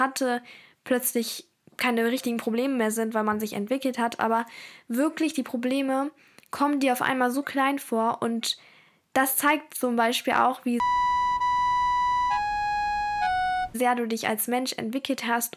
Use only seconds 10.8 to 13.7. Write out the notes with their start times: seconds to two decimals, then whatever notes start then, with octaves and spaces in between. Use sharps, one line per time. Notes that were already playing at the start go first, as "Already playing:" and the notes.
Already playing: B5
11.40 B5
12.30 G#5
13.21 F#5